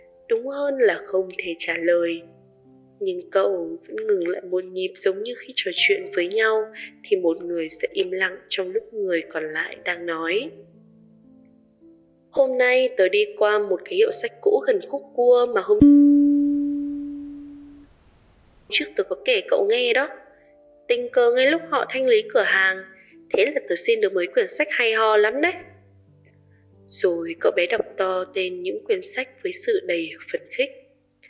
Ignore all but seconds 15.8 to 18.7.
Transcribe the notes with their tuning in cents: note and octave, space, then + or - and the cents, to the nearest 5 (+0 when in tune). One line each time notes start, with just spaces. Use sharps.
D4 -40